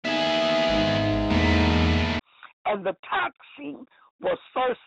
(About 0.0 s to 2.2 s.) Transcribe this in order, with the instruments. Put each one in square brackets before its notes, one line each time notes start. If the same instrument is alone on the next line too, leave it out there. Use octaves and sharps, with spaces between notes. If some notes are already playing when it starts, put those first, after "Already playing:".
[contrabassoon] D#2 [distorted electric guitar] B3 G#4 [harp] E5 G#5
[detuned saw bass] G#1 [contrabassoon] G#2
[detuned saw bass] E2 [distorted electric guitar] B2 A3 [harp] A#3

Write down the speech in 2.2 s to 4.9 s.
and the taxing was first